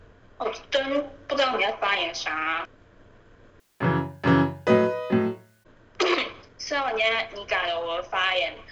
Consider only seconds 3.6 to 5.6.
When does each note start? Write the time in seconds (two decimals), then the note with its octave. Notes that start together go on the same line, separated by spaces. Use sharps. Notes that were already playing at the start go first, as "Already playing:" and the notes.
3.80 F#2 C#3 E3
4.24 F#2 C#3 E3
4.67 A2 F#3 B4 D#5
5.10 A2 F#3